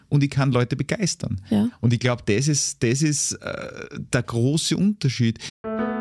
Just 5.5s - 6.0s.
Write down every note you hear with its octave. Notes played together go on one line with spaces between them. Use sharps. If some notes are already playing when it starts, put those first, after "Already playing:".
A3
B3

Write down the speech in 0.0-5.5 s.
und ich kann Leute begeistern. Ja. Und ich glaube, das ist, das ist äh, der große Unterschied.